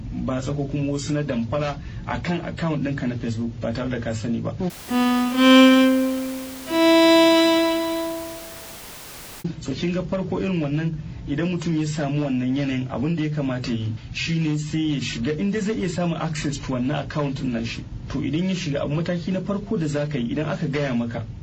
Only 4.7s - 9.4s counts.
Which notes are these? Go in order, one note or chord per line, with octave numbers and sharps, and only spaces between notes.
B3
C4
E4